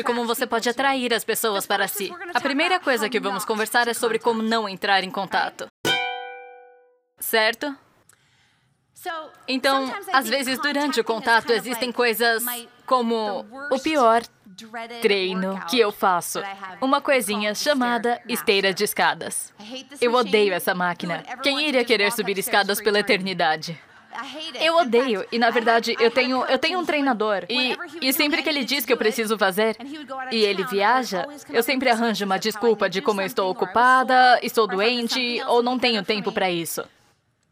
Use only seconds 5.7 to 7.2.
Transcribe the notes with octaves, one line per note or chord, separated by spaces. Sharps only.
B4 F#5 G5